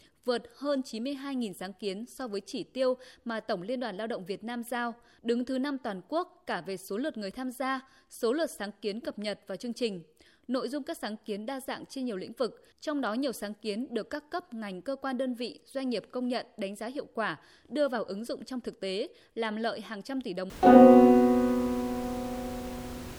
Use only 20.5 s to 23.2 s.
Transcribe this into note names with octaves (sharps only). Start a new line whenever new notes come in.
B3 C4 F#4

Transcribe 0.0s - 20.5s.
vượt hơn 92.000 sáng kiến so với chỉ tiêu mà Tổng Liên đoàn Lao động Việt Nam giao, đứng thứ năm toàn quốc cả về số lượt người tham gia, số lượt sáng kiến cập nhật vào chương trình. Nội dung các sáng kiến đa dạng trên nhiều lĩnh vực, trong đó nhiều sáng kiến được các cấp ngành cơ quan đơn vị, doanh nghiệp công nhận đánh giá hiệu quả, đưa vào ứng dụng trong thực tế, làm lợi hàng trăm tỷ đồng